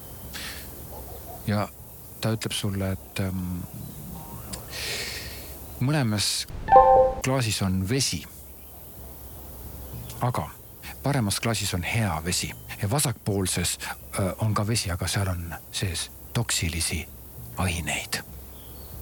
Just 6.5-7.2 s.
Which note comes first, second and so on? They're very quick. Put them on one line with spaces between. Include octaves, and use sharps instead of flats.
A5 G5 C5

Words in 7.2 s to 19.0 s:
klaasis on vesi. aga paremas klaasis on hea vesi ja vasakpoolses äh, on ka vesi, aga seal on sees toksilisi aineid.